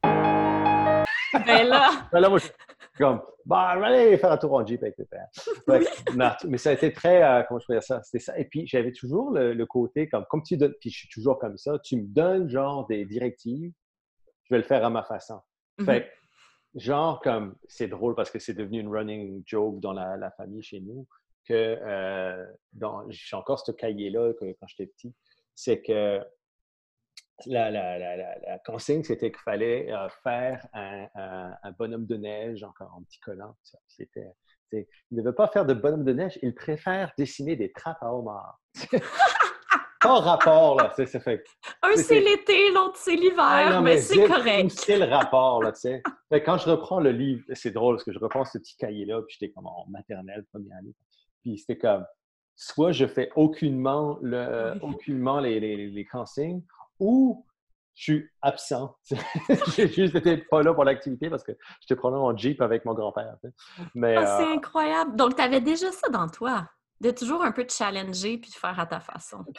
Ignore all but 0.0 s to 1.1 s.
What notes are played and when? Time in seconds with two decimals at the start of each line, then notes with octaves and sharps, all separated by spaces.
0.03 G#1 G#2 D#3 G#5
0.24 G#5
0.45 A#5
0.66 G#5
0.86 D#5